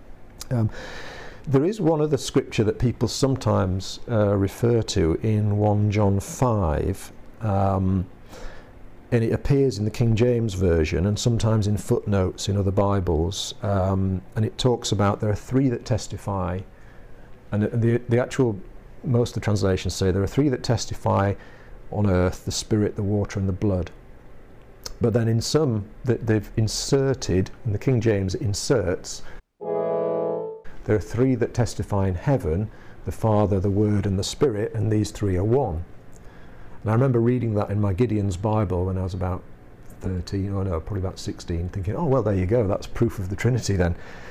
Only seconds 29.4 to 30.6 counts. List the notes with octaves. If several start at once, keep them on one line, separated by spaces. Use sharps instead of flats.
A2 E3 G#3 G#4
A4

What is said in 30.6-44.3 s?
there are three that testify in heaven the Father, the Word, and the Spirit, and these three are one. And I remember reading that in my Gideon's Bible when I was about 13, or no, probably about 16, thinking, oh, well, there you go, that's proof of the Trinity then.